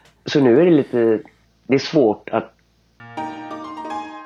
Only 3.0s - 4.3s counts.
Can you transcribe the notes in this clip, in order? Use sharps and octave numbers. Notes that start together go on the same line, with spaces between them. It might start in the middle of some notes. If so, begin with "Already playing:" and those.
Already playing: A#2
D#4 G5 A#5
D#4 D6
C6
A#5
D#4
G#5 C6